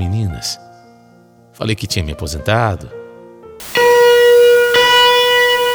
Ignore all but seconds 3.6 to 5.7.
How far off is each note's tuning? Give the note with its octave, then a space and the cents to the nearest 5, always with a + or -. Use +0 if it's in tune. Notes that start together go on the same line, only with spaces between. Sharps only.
B4 -45
B4 -15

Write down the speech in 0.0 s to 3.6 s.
meninas. Falei que tinha me aposentado.